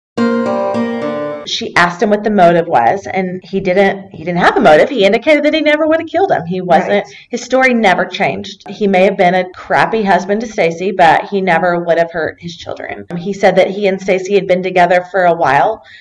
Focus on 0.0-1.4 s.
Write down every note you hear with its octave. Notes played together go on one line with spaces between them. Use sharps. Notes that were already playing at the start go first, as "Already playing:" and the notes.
A#3 C5
G3
A#3
D3